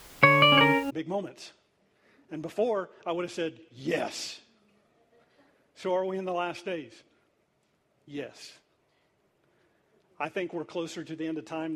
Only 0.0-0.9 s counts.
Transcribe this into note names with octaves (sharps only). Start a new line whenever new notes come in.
D3 C#5
D5
C#4
C#5
A#4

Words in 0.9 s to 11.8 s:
big moments. And before, I would have said, yes. So are we in the last days? Yes. I think we're closer to the end of time